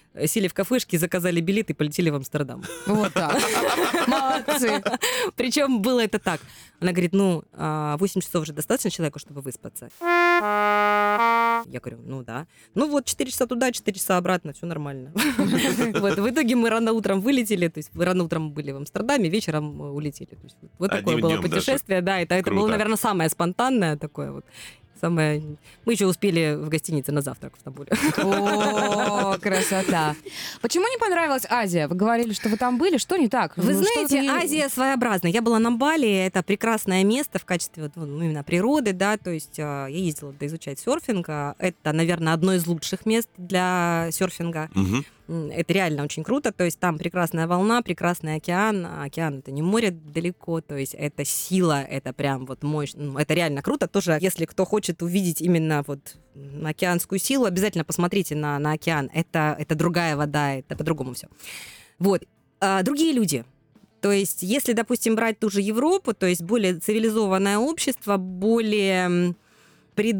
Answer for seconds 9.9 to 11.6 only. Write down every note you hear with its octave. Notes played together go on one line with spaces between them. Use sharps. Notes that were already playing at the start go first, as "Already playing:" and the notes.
F4
G#3
A#3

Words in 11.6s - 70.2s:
Я говорю, ну да. Ну вот, 4 часа туда, 4 часа обратно, все нормально. Вот, в итоге мы рано утром вылетели, то есть рано утром были в Амстердаме, вечером э, улетели. Вот такое было путешествие, да, это это было, наверное, самое спонтанное такое вот. Самое... Мы еще успели в гостинице на завтрак в Стамбуле. О, красота. Почему не понравилась Азия? Вы говорили, что вы там были. Что не так? Вы Ну, знаете, Азия своеобразная. Я была на Бали, это прекрасное место в качестве вот, ну, именно природы, да, то есть а, я ездила туда изучать серфинг. а, Это, наверное, одно из лучших мест для серфинга. Это реально очень круто, то есть там прекрасная волна, прекрасный океан. А океан это не море далеко, то есть это сила, это прям вот мощь, это реально круто. Тоже, если кто хочет увидеть именно вот океанскую силу, обязательно посмотрите на, на океан. Это, это другая вода, это по-другому все. Вот. А, другие люди. То есть, если, допустим, брать ту же Европу, то есть более цивилизованное общество, более м,